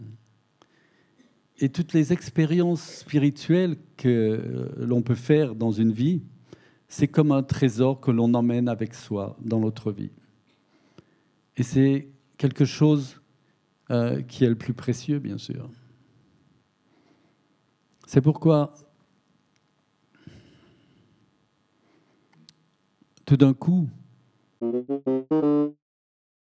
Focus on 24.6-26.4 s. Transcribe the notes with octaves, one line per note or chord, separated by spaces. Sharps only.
A#2
B2
C#3
C3
D#3
D3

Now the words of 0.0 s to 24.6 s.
Et toutes les expériences spirituelles que l'on peut faire dans une vie, c'est comme un trésor que l'on emmène avec soi dans notre vie. Et c'est quelque chose euh, qui est le plus précieux, bien sûr. C'est pourquoi, tout d'un coup,